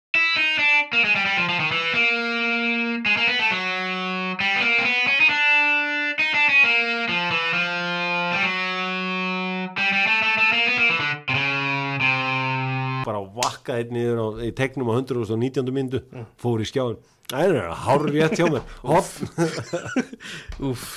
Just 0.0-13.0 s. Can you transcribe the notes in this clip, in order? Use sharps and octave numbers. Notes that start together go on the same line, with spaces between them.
E4
D#4
D4
A#3
G#3
G3
G3
F3
F3
D#3
E3
A#3
G#3
A#3
B3
A3
F#3
G3
B3
A#3
C4
B3
C#4
D#4
D4
D#4
D4
C#4
A#3
F3
E3
F3
G3
F#3
G3
G3
A3
A3
A3
A#3
B3
A#3
E3
D3
C3
C#3
C3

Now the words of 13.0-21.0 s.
bara að vakka einn niður á, í tegnum á 119. myndu fór í skjáin Æ, það er hár rétt hjá mér. Hopp. Úf,